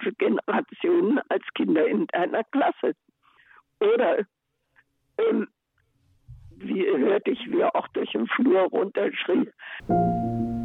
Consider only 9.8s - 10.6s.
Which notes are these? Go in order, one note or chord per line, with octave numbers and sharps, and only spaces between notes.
A#1 F5
A#2
A#2
A#2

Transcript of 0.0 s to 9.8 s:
Generationen als Kinder in deiner Klasse. Oder ähm, wie hörte ich, wie er auch durch den Flur runterschrie,